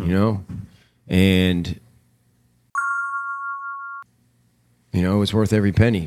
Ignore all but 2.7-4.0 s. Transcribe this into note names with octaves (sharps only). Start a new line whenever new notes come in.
C#6 F6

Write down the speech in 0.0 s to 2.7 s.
you know? And,